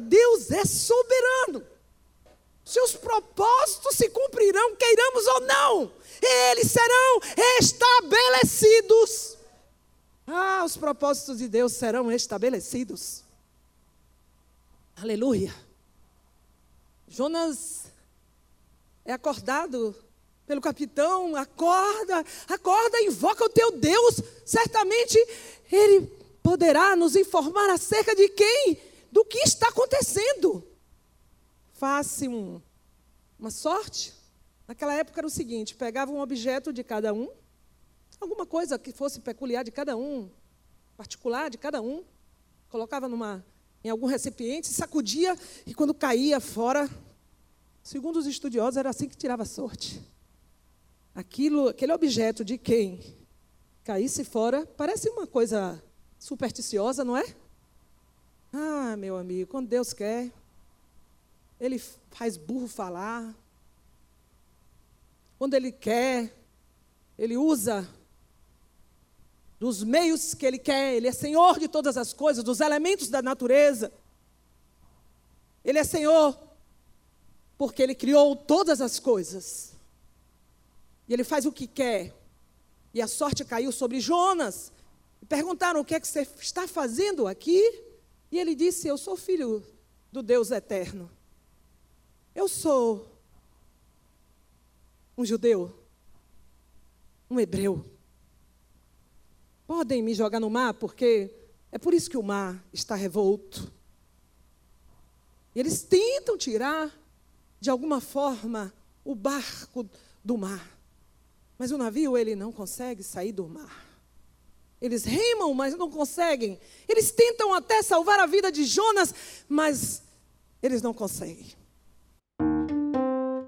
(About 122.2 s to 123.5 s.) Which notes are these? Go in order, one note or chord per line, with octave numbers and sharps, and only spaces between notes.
D#2
D4
C4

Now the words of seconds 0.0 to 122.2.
Deus é soberano. Seus propósitos se cumprirão, queiramos ou não. Eles serão estabelecidos. Ah, os propósitos de Deus serão estabelecidos. Aleluia. Jonas é acordado pelo capitão, acorda, acorda, invoca o teu Deus. Certamente ele poderá nos informar acerca de quem, do que está acontecendo. Faça um, uma sorte. Naquela época era o seguinte: pegava um objeto de cada um, alguma coisa que fosse peculiar de cada um, particular de cada um, colocava numa em algum recipiente, sacudia e quando caía fora, segundo os estudiosos, era assim que tirava sorte. Aquilo, aquele objeto de quem caísse fora, parece uma coisa supersticiosa, não é? Ah, meu amigo, quando Deus quer, Ele faz burro falar. Quando Ele quer, Ele usa dos meios que Ele quer, Ele é Senhor de todas as coisas, dos elementos da natureza. Ele é Senhor porque Ele criou todas as coisas. E Ele faz o que quer. E a sorte caiu sobre Jonas. E perguntaram: o que é que você está fazendo aqui? E ele disse: Eu sou filho do Deus eterno. Eu sou um judeu, um hebreu podem me jogar no mar, porque é por isso que o mar está revolto. E eles tentam tirar, de alguma forma, o barco do mar. Mas o navio, ele não consegue sair do mar. Eles remam, mas não conseguem. Eles tentam até salvar a vida de Jonas, mas eles não conseguem.